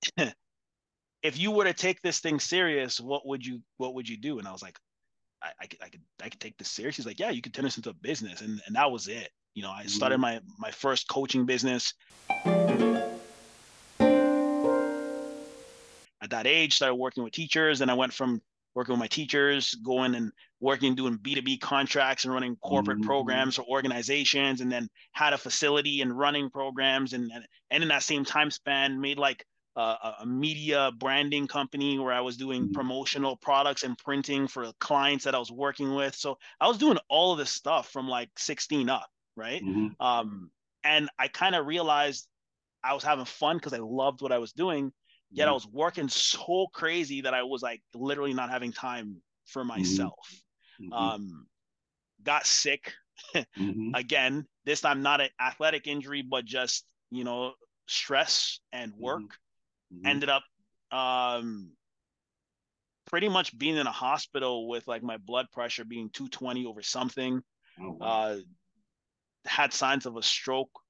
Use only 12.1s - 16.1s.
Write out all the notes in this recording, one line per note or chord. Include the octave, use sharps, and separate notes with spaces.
G5
F3 G#3 F4 G4 D5
C#2 B2 G3 A#3 C#4 G#4
A#3 F4 A4 C#5
C#5 F5
C4 D4 C5
A#4 C5